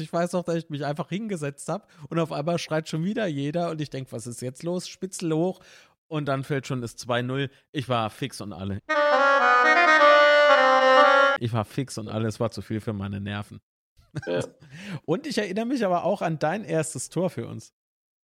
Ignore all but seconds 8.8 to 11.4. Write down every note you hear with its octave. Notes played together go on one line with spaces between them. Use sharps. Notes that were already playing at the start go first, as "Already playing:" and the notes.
D#4
D4
C4
C#4
B3
D#4
F4
D#4
D4
C#4
C4
C4
D4
C#4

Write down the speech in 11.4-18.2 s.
Ich war fix und alle. Es war zu viel für meine Nerven. Ja. und ich erinnere mich aber auch an dein erstes Tor für uns.